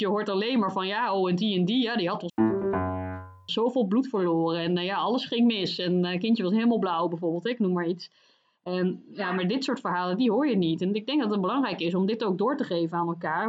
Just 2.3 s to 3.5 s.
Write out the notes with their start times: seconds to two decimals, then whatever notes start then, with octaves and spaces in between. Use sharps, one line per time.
2.38 A2
2.50 G3
2.61 G3
2.73 F#2